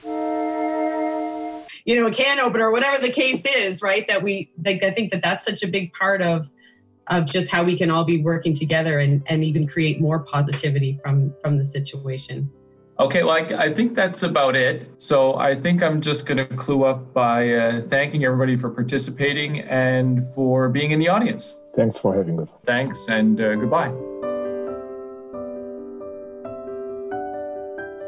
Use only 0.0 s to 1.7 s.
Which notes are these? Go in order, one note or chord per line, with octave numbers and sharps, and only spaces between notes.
D#4 A4 F5